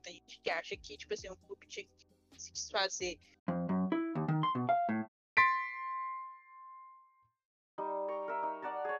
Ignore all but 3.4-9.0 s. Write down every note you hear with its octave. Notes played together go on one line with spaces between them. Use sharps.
F2
F#2
E4
D#2
D#3
C6
B2
F5
A2
C6 A6 B6 D7
G3 D#4
G5 A#5 C#6
A#4 E5
D#4
D5 F#5 A5 A#5
G#4 C#5